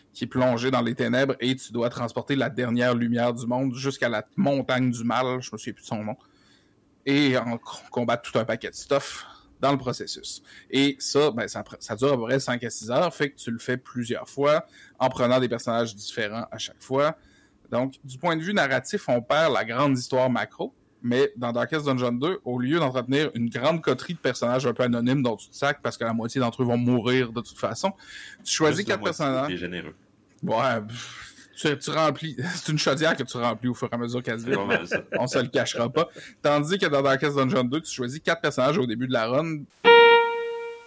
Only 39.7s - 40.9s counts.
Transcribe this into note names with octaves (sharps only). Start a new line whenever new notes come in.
A#4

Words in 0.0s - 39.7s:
qui est plongé dans les ténèbres et tu dois transporter la dernière lumière du monde jusqu'à la montagne du mal, je me souviens plus de son nom, et en combattre tout un paquet de stuff dans le processus. Et ça, ben, ça, ça dure à peu près 5 à 6 heures, fait que tu le fais plusieurs fois, en prenant des personnages différents à chaque fois. Donc, du point de vue narratif, on perd la grande histoire macro, mais dans Darkest Dungeon 2, au lieu d'entretenir une grande coterie de personnages un peu anonymes dont tu te sacs parce que la moitié d'entre eux vont mourir de toute façon, tu choisis quatre personnages. généreux. Ouais, tu, tu remplis, c'est une chaudière que tu remplis au fur et à mesure qu'elle se vide. on se le cachera pas. Tandis que dans Darkest Dungeon 2, tu choisis quatre personnages au début de la run,